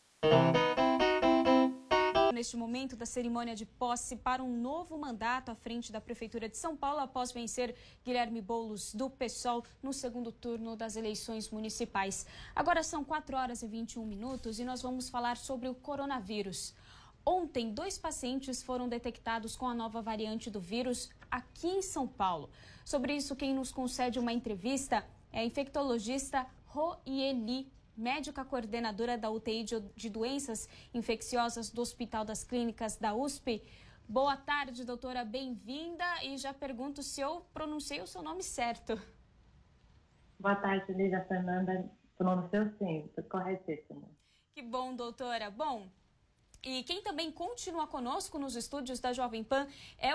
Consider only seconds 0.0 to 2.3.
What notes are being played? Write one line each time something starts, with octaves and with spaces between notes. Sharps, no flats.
D#3
C3 E3
B3 D#4
C4 E4
D#4 F#4
C4 E4
C4 E4
D#4 F#4
E4 G4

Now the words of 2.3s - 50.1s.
neste momento da cerimônia de posse para um novo mandato à frente da Prefeitura de São Paulo após vencer Guilherme Boulos do PSOL no segundo turno das eleições municipais. Agora são 4 horas e 21 minutos e nós vamos falar sobre o coronavírus. Ontem, dois pacientes foram detectados com a nova variante do vírus aqui em São Paulo. Sobre isso, quem nos concede uma entrevista é a infectologista Roieli, médica coordenadora da UTI de doenças infecciosas do Hospital das Clínicas da USP. Boa tarde, doutora, bem-vinda. E já pergunto se eu pronunciei o seu nome certo. Boa tarde, Lídia Fernanda. Pronunciou sim, corretíssimo. Que bom, doutora. Bom, e quem também continua conosco nos estúdios da Jovem Pan é